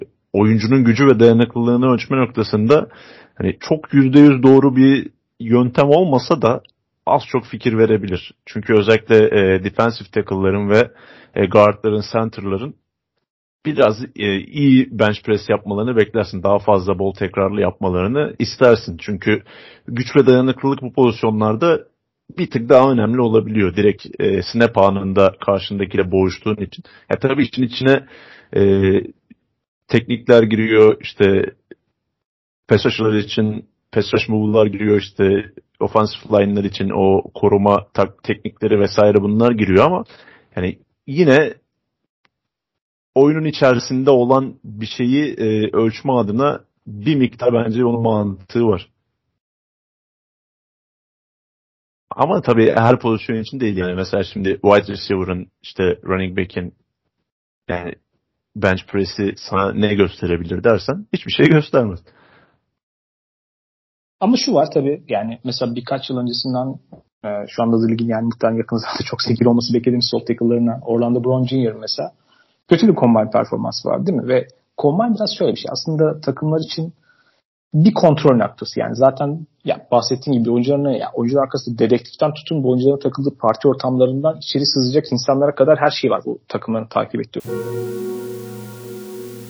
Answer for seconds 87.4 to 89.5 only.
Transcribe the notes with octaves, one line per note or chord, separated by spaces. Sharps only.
A#2 G#3 B3 F#4 A#4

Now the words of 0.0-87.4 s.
oyuncunun gücü ve dayanıklılığını ölçme noktasında hani çok yüzde yüz doğru bir yöntem olmasa da az çok fikir verebilir. Çünkü özellikle e, defensive tackle'ların ve e, guardların, center'ların biraz e, iyi bench press yapmalarını beklersin. Daha fazla bol tekrarlı yapmalarını istersin. Çünkü güç ve dayanıklılık bu pozisyonlarda bir tık daha önemli olabiliyor. Direkt e, snap anında karşındakiyle boğuştuğun için. Ya tabii için içine e, teknikler giriyor. İşte pass için pass rush move'lar giriyor işte offensive line'lar için o koruma tak, teknikleri vesaire bunlar giriyor ama yani yine oyunun içerisinde olan bir şeyi e, ölçme adına bir miktar bence onun mantığı var. Ama tabii her pozisyon için değil yani. Mesela şimdi wide receiver'ın işte running back'in yani bench press'i sana ne gösterebilir dersen hiçbir şey göstermez. Ama şu var tabii yani mesela birkaç yıl öncesinden e, şu anda da ligin yani muhtemelen yakın zamanda çok sevgili olması beklediğimiz sol tackle'larına Orlando Brown Jr. mesela kötü bir combine performansı var değil mi? Ve combine biraz şöyle bir şey. Aslında takımlar için bir kontrol noktası yani zaten ya bahsettiğim gibi oyuncuların ya oyuncular arkasında dedektiften tutun bu oyuncuların takıldığı parti ortamlarından içeri sızacak insanlara kadar her şey var bu takımların takip ettiği